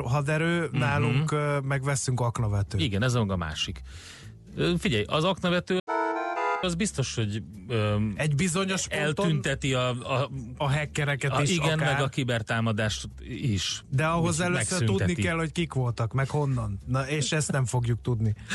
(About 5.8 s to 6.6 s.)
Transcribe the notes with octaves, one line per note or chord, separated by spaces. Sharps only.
E4 A4 A#4 F#5
F4 G5
G#4 B4 F5 A5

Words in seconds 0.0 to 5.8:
haderő, uh-huh. nálunk eh, meg veszünk aknavetőt. Igen, ez a másik. Figyelj, az aknavető